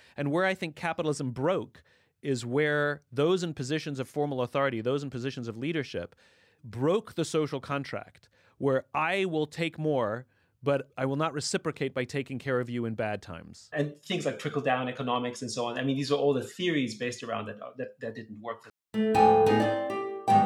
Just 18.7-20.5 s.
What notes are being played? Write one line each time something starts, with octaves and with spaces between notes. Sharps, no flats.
A3
D2 G#2 F3 A4 G5 G#5
A2 B3 D#4 G#4 G#5
C4 D5
G4
G#2 D#3 G3 B3 G5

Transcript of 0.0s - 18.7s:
And where I think capitalism broke is where those in positions of formal authority, those in positions of leadership, broke the social contract, where I will take more but I will not reciprocate by taking care of you in bad times. And things like trickle down economics and so on. I mean, these are all the theories based around that that, that didn't work for